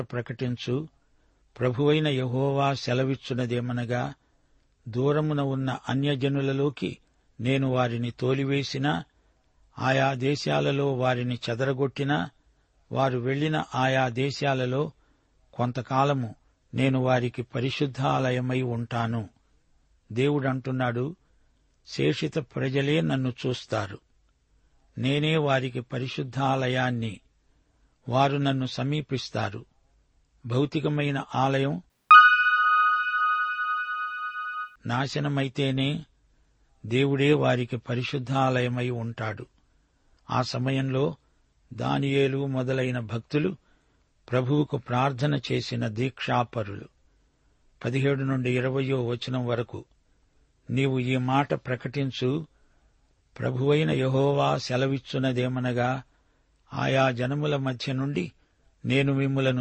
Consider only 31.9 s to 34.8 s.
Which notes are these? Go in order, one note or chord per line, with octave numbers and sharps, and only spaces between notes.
D#6 F#6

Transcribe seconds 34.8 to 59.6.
నాశనమైతేనే దేవుడే వారికి పరిశుద్ధాలయమై ఉంటాడు. ఆ సమయంలో దానియేలు మొదలైన భక్తులు ప్రభువుకు ప్రార్థన చేసిన దీక్షాపరులు. పదిహేడు నుండి ఇరవయో వచనం వరకు నీవు ఈ మాట ప్రకటించు ప్రభువైన యహోవా సెలవిచ్చున్నదేమనగా ఆయా జనముల మధ్య నుండి నేను మిమ్ములను